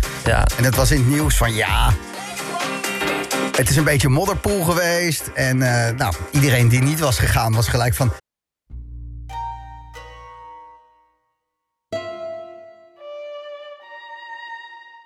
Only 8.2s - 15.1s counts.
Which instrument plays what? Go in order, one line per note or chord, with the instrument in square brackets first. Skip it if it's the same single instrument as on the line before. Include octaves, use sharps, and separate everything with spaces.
[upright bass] A#1 D3
[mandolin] G5 A5 A#5
D#4 B4 C#5
[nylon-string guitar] F4 E5
[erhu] D5
A#5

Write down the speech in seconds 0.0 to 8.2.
Ja, En het was in het nieuws van ja. Het is een beetje modderpoel geweest. En eh, nou, iedereen die niet was gegaan was gelijk van...